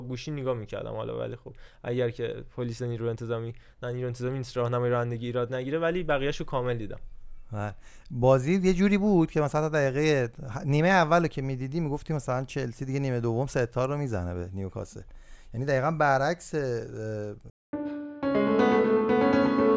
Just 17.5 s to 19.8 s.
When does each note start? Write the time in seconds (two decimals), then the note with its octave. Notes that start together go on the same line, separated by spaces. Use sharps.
17.73 D4
18.23 C#4
18.35 G#3
18.47 A3
18.59 B3
18.71 A3
18.84 A3
18.97 A3
19.09 B3
19.21 C#4
19.33 C#4
19.46 C#4
19.58 A3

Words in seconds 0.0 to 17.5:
گوشی نگاه می‌کردم حالا ولی خب اگر که پلیس نیرو انتظامی نه نیرو انتظامی نیست راهنمای رانندگی ایراد نگیره ولی بقیه‌شو کامل دیدم. و بازی یه جوری بود که مثلا تا دقیقه نیمه اول رو که می‌دیدی می‌گفتی مثلا چلسی دیگه نیمه دوم ستار رو می‌زنه به نیوکاسل. یعنی دقیقا برعکس اه،